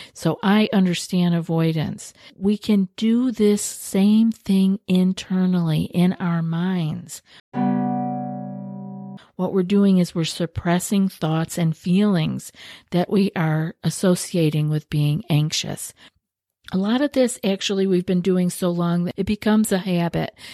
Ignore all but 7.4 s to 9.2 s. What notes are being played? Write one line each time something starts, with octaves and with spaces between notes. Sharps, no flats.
C#3 G3 B3 C#4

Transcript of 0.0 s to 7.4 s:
So I understand avoidance. We can do this same thing internally in our minds.